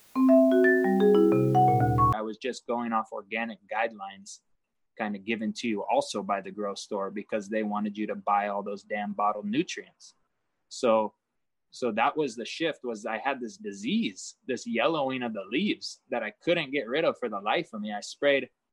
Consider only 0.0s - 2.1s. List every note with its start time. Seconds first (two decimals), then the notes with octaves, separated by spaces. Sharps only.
0.16 C4
0.29 E5
0.52 F#4
0.64 A6
0.84 G3
1.00 G#4
1.15 E4
1.32 C3
1.55 F#5
1.68 A#2
1.81 D2
1.98 C#6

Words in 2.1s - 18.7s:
I was just going off organic guidelines kind of given to you also by the grow store because they wanted you to buy all those damn bottled nutrients. So so that was the shift was I had this disease, this yellowing of the leaves that I couldn't get rid of for the life of me. I sprayed